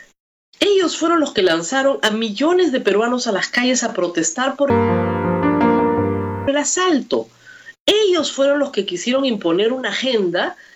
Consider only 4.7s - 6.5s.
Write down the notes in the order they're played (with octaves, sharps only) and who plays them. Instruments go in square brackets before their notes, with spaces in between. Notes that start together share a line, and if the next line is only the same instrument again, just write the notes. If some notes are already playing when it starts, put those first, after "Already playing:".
Already playing: [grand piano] G2 A#3
F3
F3
D4
F3 A#3
A#3
G2